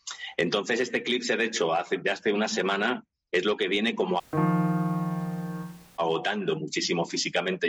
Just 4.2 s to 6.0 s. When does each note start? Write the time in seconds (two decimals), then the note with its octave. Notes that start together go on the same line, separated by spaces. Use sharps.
4.33 D#3 F3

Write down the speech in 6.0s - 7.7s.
agotando muchísimo físicamente.